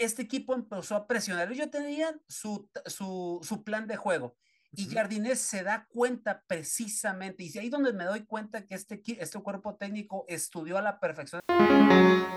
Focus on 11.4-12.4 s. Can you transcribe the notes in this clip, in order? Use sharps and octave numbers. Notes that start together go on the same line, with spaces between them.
F4
G#3
C#4
G#3
F#3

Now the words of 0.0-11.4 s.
este equipo empezó a presionar. Ellos tenían su, su, su plan de juego. Y Jardinés se da cuenta precisamente, y ahí donde me doy cuenta que este, este cuerpo técnico estudió a la perfección